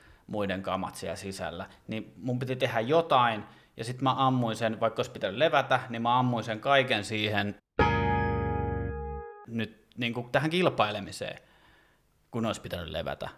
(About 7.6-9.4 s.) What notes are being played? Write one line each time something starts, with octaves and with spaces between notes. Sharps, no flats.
C#2 F#2 A#2 D3 G#3 G#4 A#4 A#5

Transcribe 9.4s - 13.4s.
nyt niin kuin tähän kilpailemiseen, kun olisi pitänyt levätä.